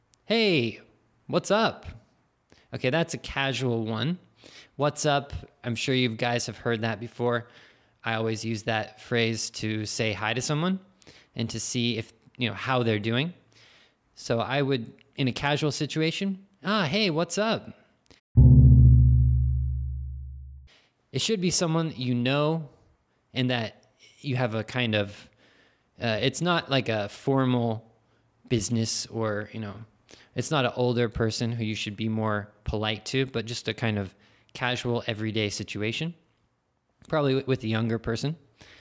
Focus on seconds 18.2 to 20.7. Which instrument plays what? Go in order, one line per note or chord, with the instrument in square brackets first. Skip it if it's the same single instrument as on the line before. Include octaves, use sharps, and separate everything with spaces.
[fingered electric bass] C#2 B2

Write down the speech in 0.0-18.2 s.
hey, what's up? Okay, that's a casual one. What's up? I'm sure you guys have heard that before. I always use that phrase to say hi to someone and to see if, you know, how they're doing. So I would, in a casual situation, ah, hey, what's up?